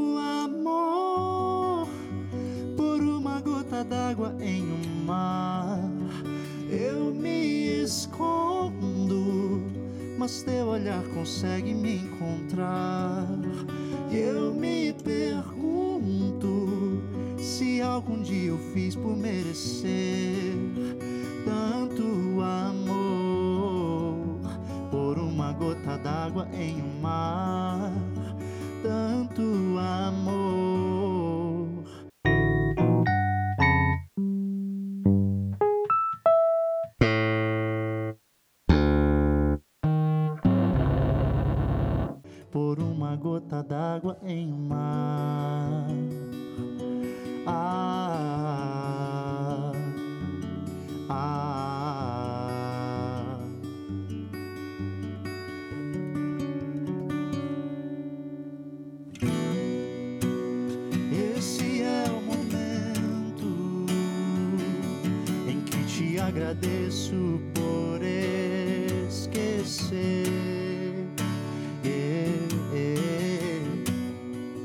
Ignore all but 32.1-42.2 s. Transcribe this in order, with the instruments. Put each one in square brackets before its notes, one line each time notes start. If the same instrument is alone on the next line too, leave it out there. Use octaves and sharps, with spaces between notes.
[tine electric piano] A1 D3 E4 F#4 A#6
A#2 E3 F3 D#4 F#4
G2 F#5 A#6
F2 C#3 A5 B5 A#6 C#7
[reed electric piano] G3
G2
G#4
E6
E5
[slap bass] A2
D2
[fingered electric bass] D#3
G#2 F#3 C4
G#1 C#2 C3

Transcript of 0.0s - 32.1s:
amor por uma gota d'água em um mar. Eu me escondo, mas teu olhar consegue me encontrar. Eu me pergunto algum dia eu fiz por merecer tanto amor por uma gota d'água em um mar. Tanto amor